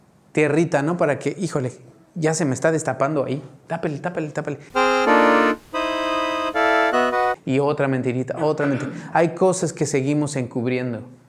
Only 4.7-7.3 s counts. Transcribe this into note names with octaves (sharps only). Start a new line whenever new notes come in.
C4 G#4 C5 G5 F6
A#3 D4 D#4 F4 A4 D5
D#4 E4 C5 B5 D#6
E4 A4 D5 F5
B3 F#4 D#5 E5 F#6
F#4 B4 D#5 F#5